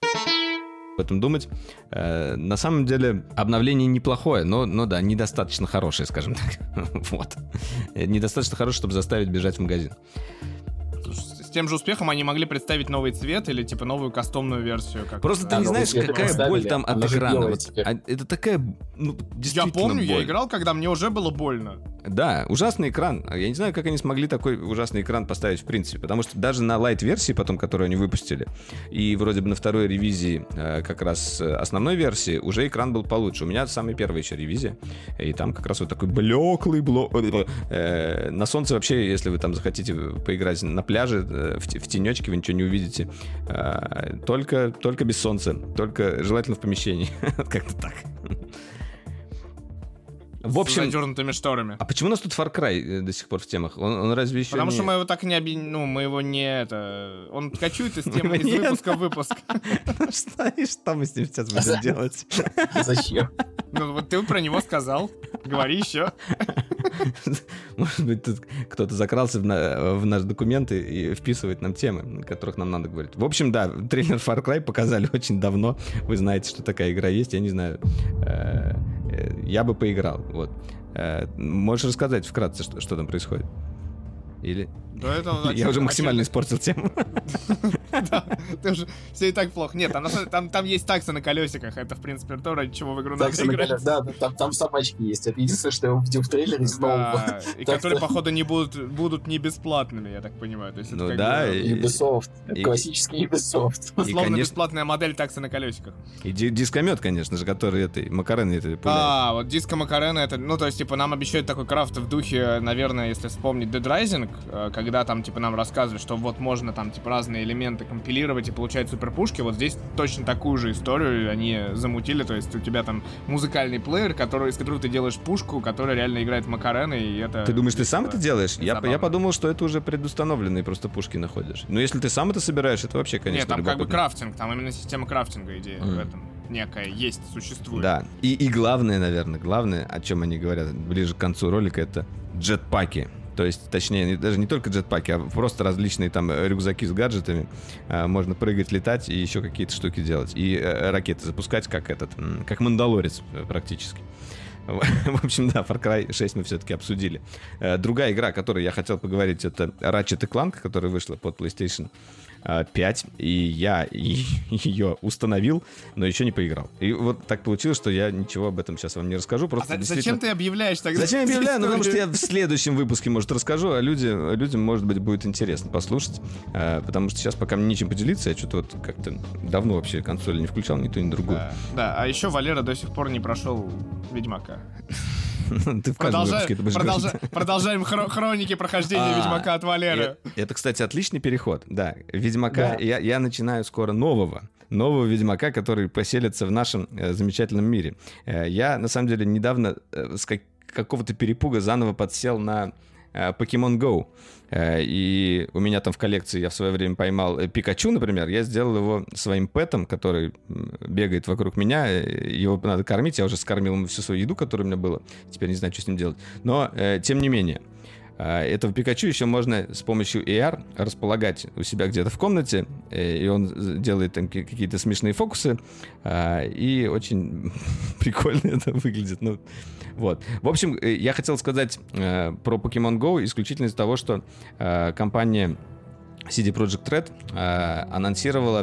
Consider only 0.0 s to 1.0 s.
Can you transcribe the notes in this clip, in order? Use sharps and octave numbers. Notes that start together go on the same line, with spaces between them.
A#4
A3
E4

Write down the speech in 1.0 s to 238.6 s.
этом думать. Э, на самом деле обновление неплохое, но, но да, недостаточно хорошее, скажем так. вот. Недостаточно хорошее, чтобы заставить бежать в магазин тем же успехом они могли представить новый цвет или типа новую кастомную версию. Как Просто ты не знаешь, какая боль там от экрана. Вот, а, это такая, ну, Я помню, боль. я играл, когда мне уже было больно. Да, ужасный экран. Я не знаю, как они смогли такой ужасный экран поставить в принципе, потому что даже на лайт-версии потом, которую они выпустили, и вроде бы на второй ревизии э, как раз э, основной версии уже экран был получше. У меня самая первая еще ревизия, и там как раз вот такой блеклый блок. Э, на солнце вообще, если вы там захотите поиграть на пляже, в, в тенечке вы ничего не увидите. Только, только без солнца, только желательно в помещении. Как-то так. В общем... С задернутыми шторами. А почему у нас тут Far Cry э, до сих пор в темах? Он, он разве еще Потому не... что мы его так не объ... Ну, мы его не это... Он качует из темы из выпуска в выпуск. Что мы с ним сейчас будем делать? Зачем? Ну, вот ты про него сказал. Говори еще. Может быть, тут кто-то закрался в, на, в наши документы и вписывает нам темы, о которых нам надо говорить. В общем, да, трейлер Far Cry показали очень давно. Вы знаете, что такая игра есть. Я не знаю. Э, э, я бы поиграл. Вот. Э, можешь рассказать вкратце, что, что там происходит? Или... Да, это, Я уже максимально испортил тему. Да, ты уже все и так плохо. Нет, там, есть таксы на колесиках. Это, в принципе, то, ради чего в игру надо играть. Да, там, собачки есть. Это единственное, что я увидел в трейлере Да, и которые, походу, не будут, будут не бесплатными, я так понимаю. Ну да. Ubisoft. Классический Ubisoft. Условно бесплатная модель таксы на колесиках. И дискомет, конечно же, который этой Макарены это А, вот диско Макарена это, ну, то есть, типа, нам обещают такой крафт в духе, наверное, если вспомнить Dead Rising, э, когда там, типа, нам рассказывали, что вот можно там, типа, разные элементы компилировать и получать суперпушки, вот здесь точно такую же историю они замутили, то есть у тебя там музыкальный плеер, который, из которого ты делаешь пушку, которая реально играет Макарены, и это... Ты думаешь, ты сам это делаешь? Я, я подумал, что это уже предустановленные просто пушки находишь. Но если ты сам это собираешь, это вообще, конечно, Нет, там любопытно. как бы крафтинг, там именно система крафтинга идея mm. в этом некая есть, существует. Да. И, и главное, наверное, главное, о чем они говорят ближе к концу ролика, это джетпаки. То есть, точнее, даже не только джетпаки, а просто различные там рюкзаки с гаджетами. А, можно прыгать, летать и еще какие-то штуки делать. И э, ракеты запускать, как этот, как Мандалорец э, практически. В общем, да, Far Cry 6 мы все-таки обсудили. Э, другая игра, о которой я хотел поговорить, это Ratchet Clank, которая вышла под PlayStation 5, и я ее установил, но еще не поиграл. И вот так получилось, что я ничего об этом сейчас вам не расскажу. Просто а действительно... зачем ты объявляешь тогда? Зачем я объявляю? Ну, потому что я в следующем выпуске, может, расскажу, а люди, людям, может быть, будет интересно послушать. А, потому что сейчас пока мне нечем поделиться, я что-то вот как-то давно вообще консоль не включал, ни ту, ни другую. Да, да, а еще Валера до сих пор не прошел Ведьмака. Ты в каждом выпуске это будешь продолжа, Продолжаем хро- хроники прохождения а, Ведьмака от Валеры. Это, кстати, отличный переход. Да, Ведьмака, я, я начинаю скоро нового нового Ведьмака, который поселится в нашем э, замечательном мире. Э, я, на самом деле, недавно э, с как, какого-то перепуга заново подсел на Pokemon Go. И у меня там в коллекции я в свое время поймал Пикачу, например. Я сделал его своим пэтом, который бегает вокруг меня. Его надо кормить. Я уже скормил ему всю свою еду, которая у меня была. Теперь не знаю, что с ним делать. Но, тем не менее, этого Пикачу еще можно с помощью AR располагать у себя где-то в комнате, э, и он делает там какие-то смешные фокусы, а, и очень прикольно это выглядит. Ну, вот. В общем, э, я хотел сказать э, про Pokemon Go исключительно из-за того, что компания CD Projekt Red анонсировала